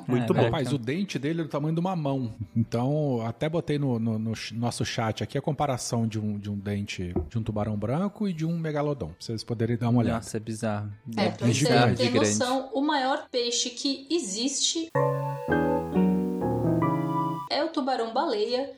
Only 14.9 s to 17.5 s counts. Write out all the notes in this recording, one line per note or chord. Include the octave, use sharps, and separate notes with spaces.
C#3 B4 C#5 D5 A5 C6 A#6
E2 B3 D4 G#4 G6
F#3 B3 D4 F#4 A#4
D#1 C4 G#5
E3 D#4 E4
C#3 B5 D6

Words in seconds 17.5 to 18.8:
é o tubarão-baleia.